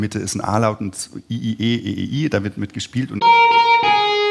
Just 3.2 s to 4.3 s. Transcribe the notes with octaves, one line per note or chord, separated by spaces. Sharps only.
A#4
A#4
G#4